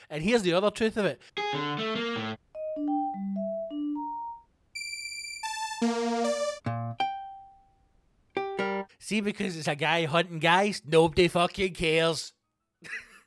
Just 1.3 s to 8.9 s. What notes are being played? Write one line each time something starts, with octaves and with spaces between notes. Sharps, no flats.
G#4
D3
A3
A#3
A2
D#5
D4
G5
G3
E5
D4
A#5
D7
A5
A#3
D5
A#2
G5
G4
G3 A#4